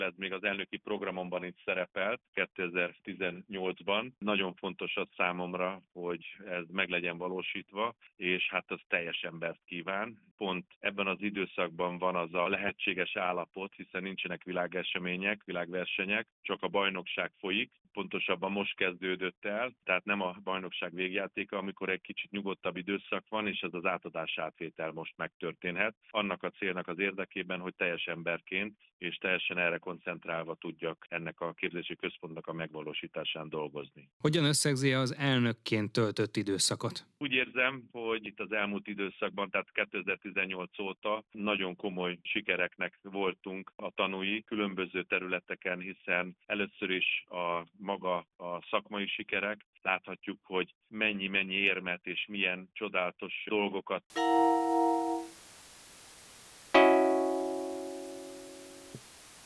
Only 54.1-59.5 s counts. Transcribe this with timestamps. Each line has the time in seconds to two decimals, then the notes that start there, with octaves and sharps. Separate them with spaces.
54.16 E4 A#4 F5 F#5 A#5
56.74 C#4 E4 F#4 D#5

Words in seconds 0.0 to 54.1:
ez még az elnöki programomban is szerepelt 2018-ban. Nagyon fontos az számomra, hogy ez meg legyen valósítva, és hát az teljes embert kíván. Pont ebben az időszakban van az a lehetséges állapot, hiszen nincsenek világesemények, világversenyek, csak a bajnokság folyik. Pontosabban most kezdődött el, tehát nem a bajnokság végjátéka, amikor egy kicsit nyugodtabb időszak van, és ez az átadás átvétel most megtörténhet. Annak a célnak az érdekében, hogy teljes emberként és teljesen erre koncentrálva tudjak ennek a képzési központnak a megvalósításán dolgozni. Hogyan összegzi az elnökként töltött időszakot? Úgy érzem, hogy itt az elmúlt időszakban, tehát 2018 óta nagyon komoly sikereknek voltunk a tanúi különböző területeken, hiszen először is a maga a szakmai sikerek, láthatjuk, hogy mennyi-mennyi érmet és milyen csodálatos dolgokat